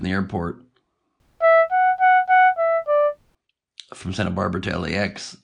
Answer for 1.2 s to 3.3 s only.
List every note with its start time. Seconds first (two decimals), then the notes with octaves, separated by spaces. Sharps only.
1.42 E5
1.71 F#5
2.00 F#5
2.29 F#5
2.58 E5
2.88 D5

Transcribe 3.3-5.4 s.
from Santa Barbara to LAX